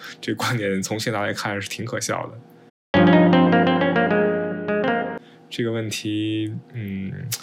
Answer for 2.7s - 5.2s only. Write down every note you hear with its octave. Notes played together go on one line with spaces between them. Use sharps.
G2 F3 C#4
C#4
D#4
C4
A#3
C4
C#4
A#3
G#3
G#3
C4
A#3